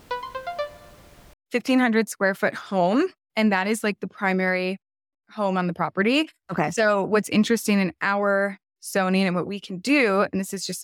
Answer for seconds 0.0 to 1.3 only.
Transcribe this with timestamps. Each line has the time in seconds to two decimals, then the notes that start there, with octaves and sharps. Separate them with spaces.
0.11 B4
0.23 C6
0.35 C5
0.47 F5
0.59 D5